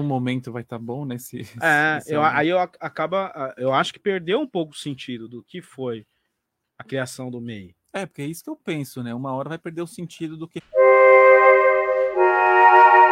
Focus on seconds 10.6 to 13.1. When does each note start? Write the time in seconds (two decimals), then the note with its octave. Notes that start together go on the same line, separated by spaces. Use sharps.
10.74 G4 C5 D#5
12.13 F#4 A#4 D#5 G#5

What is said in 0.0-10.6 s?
momento vai estar bom nesse. É, eu, aí eu ac- acaba, eu acho que perdeu um pouco o sentido do que foi a criação do MEI. É, porque é isso que eu penso, né? Uma hora vai perder o sentido do que